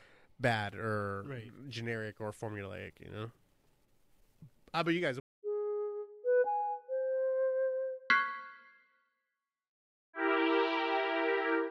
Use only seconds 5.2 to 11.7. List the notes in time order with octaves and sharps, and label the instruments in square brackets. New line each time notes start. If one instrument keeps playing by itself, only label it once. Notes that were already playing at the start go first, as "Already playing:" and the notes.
[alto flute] G#4
B4
G#5
C5
[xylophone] C#6 F6 F#6 G#6 B6 C7
[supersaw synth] E4 G4 A#4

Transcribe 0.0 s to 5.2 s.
bad or Right. generic or formulaic. You know. How about you guys?